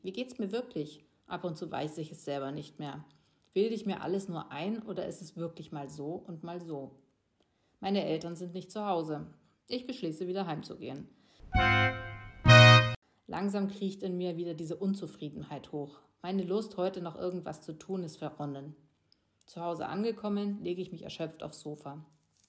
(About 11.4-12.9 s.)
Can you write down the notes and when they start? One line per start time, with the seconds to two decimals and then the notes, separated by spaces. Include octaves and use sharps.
11.54 G#2 C4 F4 C5 F#5
12.45 A#2 D#4 F#4 C5 D#5 F#5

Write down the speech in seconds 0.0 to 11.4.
Wie geht's mir wirklich? Ab und zu weiß ich es selber nicht mehr. Bilde ich mir alles nur ein oder ist es wirklich mal so und mal so? Meine Eltern sind nicht zu Hause. Ich beschließe wieder heimzugehen.